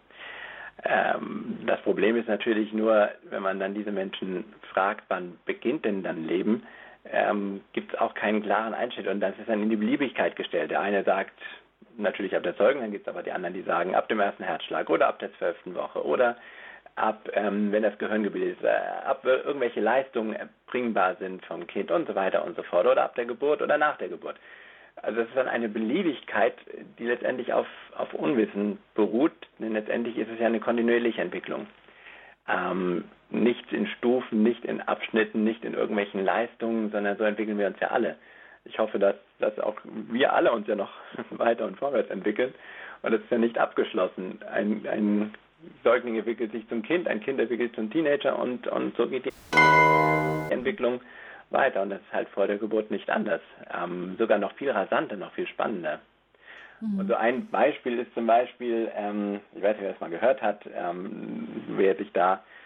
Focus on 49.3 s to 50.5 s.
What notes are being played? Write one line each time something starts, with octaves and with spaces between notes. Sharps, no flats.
D#2 B4 C6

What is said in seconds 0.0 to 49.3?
Ähm, das Problem ist natürlich nur, wenn man dann diese Menschen fragt, wann beginnt denn dann Leben, ähm, gibt es auch keinen klaren Einschnitt und das ist dann in die Beliebigkeit gestellt. Der eine sagt natürlich ab der Zeugung, dann gibt es aber die anderen, die sagen ab dem ersten Herzschlag oder ab der zwölften Woche oder ab, ähm, wenn das Gehirn gebildet ist, äh, ab irgendwelche Leistungen erbringbar sind vom Kind und so weiter und so fort oder ab der Geburt oder nach der Geburt. Also das ist dann eine Beliebigkeit, die letztendlich auf, auf Unwissen beruht, denn letztendlich ist es ja eine kontinuierliche Entwicklung. Ähm, nicht in Stufen, nicht in Abschnitten, nicht in irgendwelchen Leistungen, sondern so entwickeln wir uns ja alle. Ich hoffe, dass, dass auch wir alle uns ja noch weiter und vorwärts entwickeln. Und das ist ja nicht abgeschlossen. Ein, ein Säugling entwickelt sich zum Kind, ein Kind entwickelt zum Teenager und, und so geht die